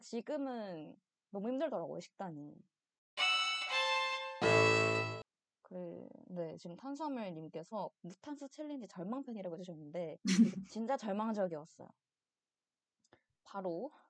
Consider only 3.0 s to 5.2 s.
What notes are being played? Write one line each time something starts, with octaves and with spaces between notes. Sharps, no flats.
F#5 E6
C5 A5
A1 A2 E5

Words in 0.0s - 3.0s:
지금은 너무 힘들더라고요, 식단이.